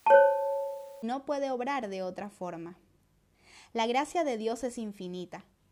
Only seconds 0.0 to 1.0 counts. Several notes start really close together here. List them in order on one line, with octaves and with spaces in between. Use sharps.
A5 C#5 C5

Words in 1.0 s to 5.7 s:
no puede obrar de otra forma. La gracia de Dios es infinita,